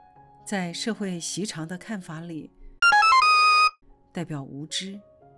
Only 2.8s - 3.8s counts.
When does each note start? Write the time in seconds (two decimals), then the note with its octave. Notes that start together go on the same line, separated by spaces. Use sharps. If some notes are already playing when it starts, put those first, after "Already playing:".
2.82 F6
2.92 G#5
3.02 E6
3.12 C6
3.22 D#6